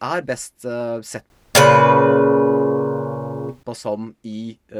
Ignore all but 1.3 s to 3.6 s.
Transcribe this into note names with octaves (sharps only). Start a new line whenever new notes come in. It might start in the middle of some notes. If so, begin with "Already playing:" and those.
A#2 C#3 B4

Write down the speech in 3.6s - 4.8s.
på som i